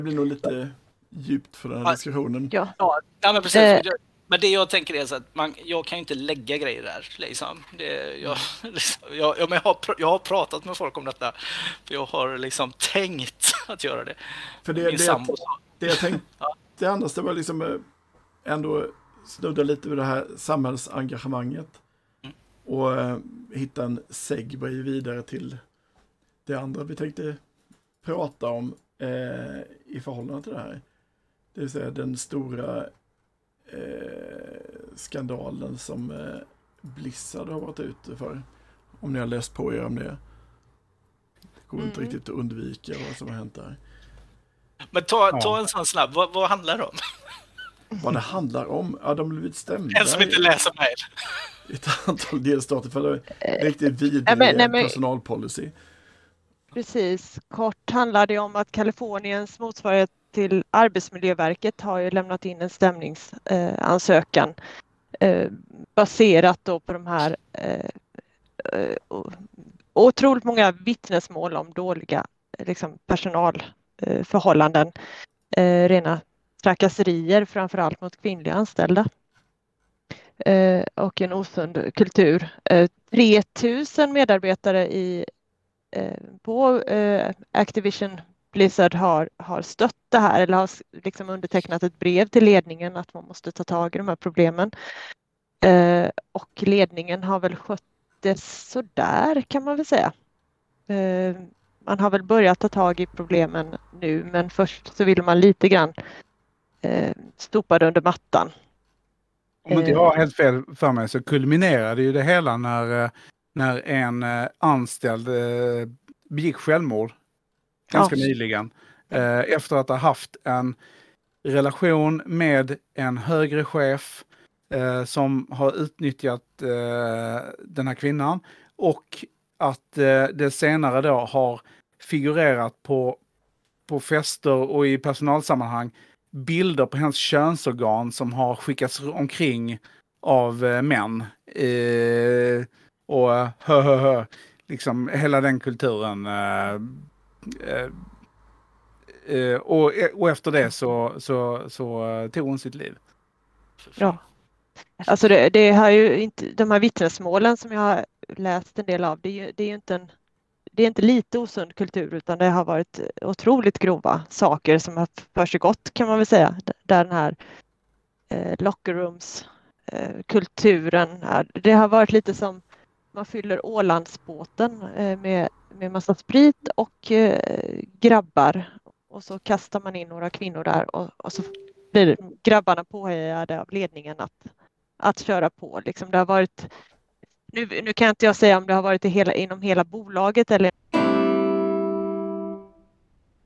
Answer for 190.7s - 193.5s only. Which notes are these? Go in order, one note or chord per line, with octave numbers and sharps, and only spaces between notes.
G3 A3 A#3 C4 D4 E4